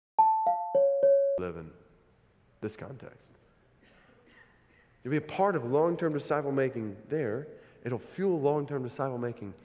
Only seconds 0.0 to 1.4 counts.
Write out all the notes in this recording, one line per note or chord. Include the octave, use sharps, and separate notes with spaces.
A5
F5
C#5
C#5